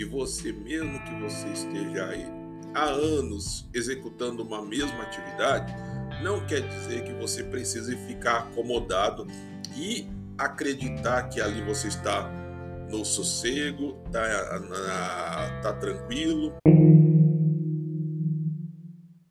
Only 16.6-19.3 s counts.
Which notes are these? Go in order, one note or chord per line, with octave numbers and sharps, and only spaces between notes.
D#3 F3